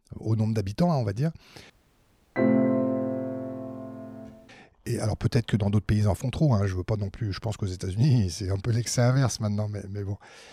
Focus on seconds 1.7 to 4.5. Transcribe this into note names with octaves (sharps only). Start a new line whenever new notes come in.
A2 C3 C4 F4 B6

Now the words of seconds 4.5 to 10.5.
Et alors peut-être que dans d'autres pays ils en font trop. Hein, je veux pas non plus. Je pense qu'aux États-Unis c'est un peu l'excès inverse maintenant, mais, mais bon.